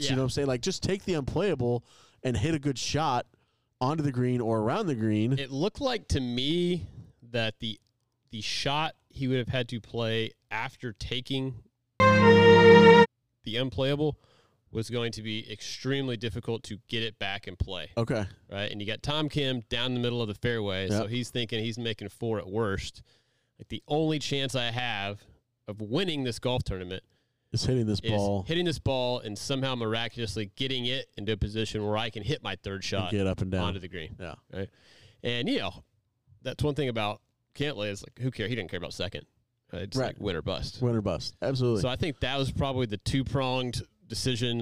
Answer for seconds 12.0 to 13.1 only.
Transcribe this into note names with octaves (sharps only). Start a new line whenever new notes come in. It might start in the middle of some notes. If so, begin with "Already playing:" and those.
Already playing: G#2 F3 G#3 C5
A#4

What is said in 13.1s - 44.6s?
the unplayable was going to be extremely difficult to get it back and play. okay. Right. And you got Tom Kim down the middle of the fairway. So he's thinking he's making four at worst. Like the only chance I have of winning this golf tournament Is hitting this is ball. hitting this ball and somehow miraculously getting it into a position where I can hit my third shot get up and down. onto the green. Yeah. Right. And you know, that's one thing about Cantlay is like who cares? He didn't care about second. It's Right. like win or bust. Win or bust. Absolutely. So I think that was probably the two pronged decision.